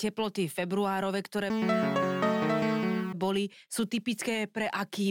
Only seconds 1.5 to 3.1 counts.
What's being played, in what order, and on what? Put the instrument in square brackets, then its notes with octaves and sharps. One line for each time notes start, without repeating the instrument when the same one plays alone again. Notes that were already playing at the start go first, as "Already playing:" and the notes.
Already playing: [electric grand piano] A3
F#3
E5
C#3
C#5
F#3
A3 D#5
D#3
E5
A3
F#3